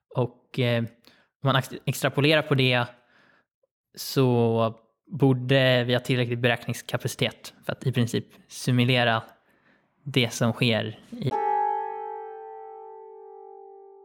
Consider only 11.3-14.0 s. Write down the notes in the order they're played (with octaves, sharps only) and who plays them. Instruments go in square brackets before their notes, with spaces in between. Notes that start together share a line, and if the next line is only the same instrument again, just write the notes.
[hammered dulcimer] G4 A4 G#5